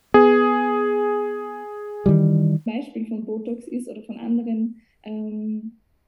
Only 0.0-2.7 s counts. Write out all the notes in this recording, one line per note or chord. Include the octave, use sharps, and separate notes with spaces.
B3 G#4
D#3 E3 G3